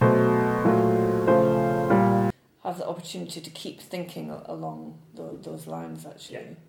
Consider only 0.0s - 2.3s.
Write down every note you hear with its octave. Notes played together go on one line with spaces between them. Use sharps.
B2 F#3 A3 C5
A#2 F#3 A3
C#3 F3 A3 C5
A#2 G3